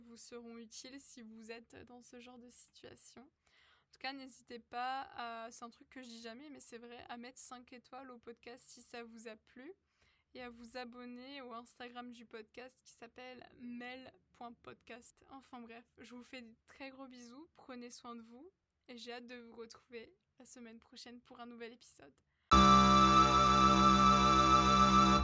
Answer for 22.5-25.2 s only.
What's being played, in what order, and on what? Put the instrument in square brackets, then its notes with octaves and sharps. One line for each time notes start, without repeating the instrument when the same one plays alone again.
[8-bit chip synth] C2 D6 E6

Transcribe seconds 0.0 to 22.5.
vous seront utiles si vous êtes dans ce genre de situation. En tout cas, n'hésitez pas à, c'est un truc que je dis jamais, mais c'est vrai, à mettre 5 étoiles au podcast si ça vous a plu et à vous abonner au Instagram du podcast qui s'appelle mel.podcast. Enfin bref, je vous fais de très gros bisous, prenez soin de vous et j'ai hâte de vous retrouver la semaine prochaine pour un nouvel épisode.